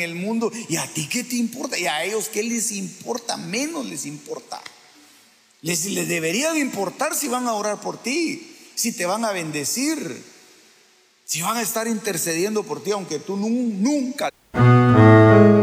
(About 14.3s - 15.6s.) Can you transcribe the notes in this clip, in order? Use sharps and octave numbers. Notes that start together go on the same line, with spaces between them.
B2 B3
A2
G#3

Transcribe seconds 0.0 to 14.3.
el mundo. ¿Y a ti qué te importa? ¿Y a ellos qué les importa? Menos les importa. Les, les debería de importar si van a orar por ti, si te van a bendecir, si van a estar intercediendo por ti, aunque tú nunca